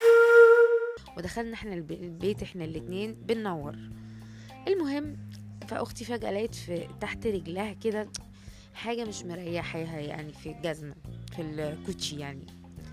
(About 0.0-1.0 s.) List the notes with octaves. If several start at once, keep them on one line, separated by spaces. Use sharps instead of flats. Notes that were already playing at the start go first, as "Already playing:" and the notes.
A#4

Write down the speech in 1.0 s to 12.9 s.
ودخلنا إحنا الب- البيت إحنا الاتنين بننور. المهم فأختي فجأة لقيت في تحت رجلها كده حاجة مش مريحاها يعني في الجزمة في الكوتشي يعني.